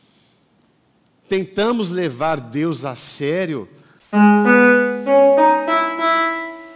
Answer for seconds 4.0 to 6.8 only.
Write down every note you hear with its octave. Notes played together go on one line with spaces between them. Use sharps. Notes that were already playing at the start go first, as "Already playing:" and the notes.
G#3
B3
C#4
D#4
E4
E4